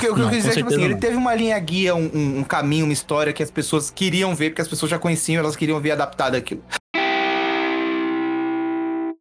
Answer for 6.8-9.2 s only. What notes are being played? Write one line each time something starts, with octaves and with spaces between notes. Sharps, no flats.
E4 G4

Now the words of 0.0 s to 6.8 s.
que eu, o que eu Não, quis com dizer, tipo assim, certeza ele não. teve uma linha guia, um, um- caminho, uma história que as pessoas queriam ver, porque as pessoas já conheciam, elas queriam ver adaptado aquilo.